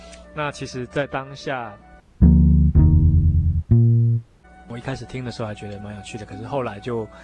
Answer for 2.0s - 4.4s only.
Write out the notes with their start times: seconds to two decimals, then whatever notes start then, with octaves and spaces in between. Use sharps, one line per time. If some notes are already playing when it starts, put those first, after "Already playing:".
2.22 D2 F3 G#3 A#3
2.75 F1 D#2 G#2 D#3
3.71 A#2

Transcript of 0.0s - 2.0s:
那其实，在当下，